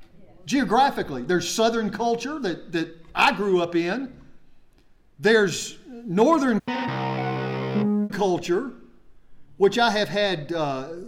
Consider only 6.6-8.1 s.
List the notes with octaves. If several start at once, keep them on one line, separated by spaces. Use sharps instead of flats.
B3 C4 A#5
C2
F#5
G#3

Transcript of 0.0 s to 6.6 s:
Geographically, there's Southern culture that, that I grew up in. There's Northern